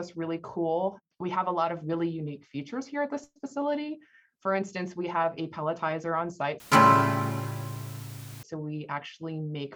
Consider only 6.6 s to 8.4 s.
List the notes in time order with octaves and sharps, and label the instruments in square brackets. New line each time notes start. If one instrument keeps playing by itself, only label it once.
[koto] A2 C#3 G3 A3 E4 F4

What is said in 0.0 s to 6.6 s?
us really cool. We have a lot of really unique features here at this facility. For instance, we have a pelletizer on site,